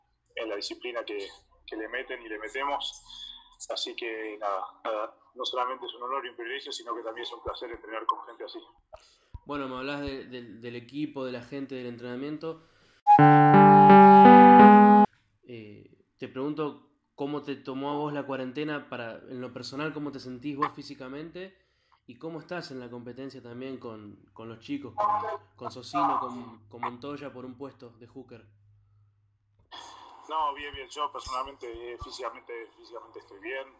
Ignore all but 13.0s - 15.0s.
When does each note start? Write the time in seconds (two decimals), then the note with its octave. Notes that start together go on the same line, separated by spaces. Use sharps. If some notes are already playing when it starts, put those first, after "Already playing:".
13.07 G#5
13.19 D3 G5
13.54 G3 G#5
13.89 G3
14.25 B3
14.59 G#3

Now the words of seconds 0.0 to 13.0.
en la disciplina que, que le meten y le metemos. Así que nada, no solamente es un honor y un privilegio, sino que también es un placer entrenar con gente así. Bueno, me hablas del equipo, de la gente, del entrenamiento.